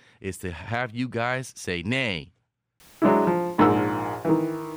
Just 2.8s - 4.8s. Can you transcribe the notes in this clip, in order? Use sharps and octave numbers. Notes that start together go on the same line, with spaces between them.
F#3 G#3 D4 E4
F3
A#1 G#2 F3 A#4 E6
D#3 E3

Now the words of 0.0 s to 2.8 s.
is to have you guys say, nay,